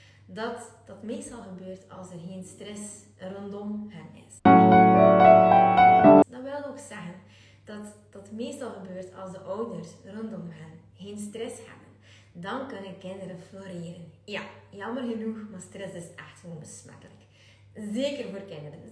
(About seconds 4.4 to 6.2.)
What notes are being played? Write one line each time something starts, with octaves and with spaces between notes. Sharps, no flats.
A2 F#3 C#4 F#5
F#5
D5
E5
F#5
E5
G5
F#5
F#5
D3 G3 D4 E5